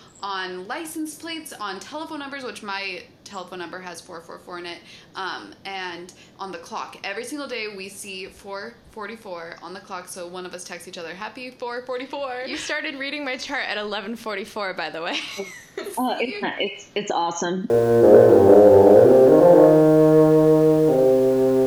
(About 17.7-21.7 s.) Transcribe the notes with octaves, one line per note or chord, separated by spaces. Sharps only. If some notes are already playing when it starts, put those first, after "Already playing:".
Already playing: A#2
G#2
A#2
G2
G#2
G2
G#2
A#2
C3
D#3
F3
D#3
C3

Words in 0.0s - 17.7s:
on license plates, on telephone numbers, which my telephone number has 444 in it, um, and on the clock. Every single day we see 444 on the clock, so one of us texts each other, happy 444. You started reading my chart at 1144, by the way. oh, it's, it's, it's awesome.